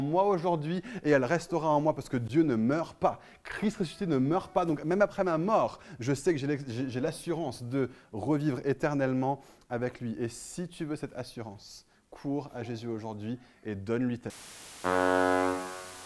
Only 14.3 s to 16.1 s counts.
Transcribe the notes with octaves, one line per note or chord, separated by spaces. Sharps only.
F#2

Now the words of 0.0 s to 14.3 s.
moi aujourd'hui et elle restera en moi parce que Dieu ne meurt pas. Christ ressuscité ne meurt pas. Donc même après ma mort, je sais que j'ai l'assurance de revivre éternellement avec lui. Et si tu veux cette assurance, cours à Jésus aujourd'hui et donne-lui ta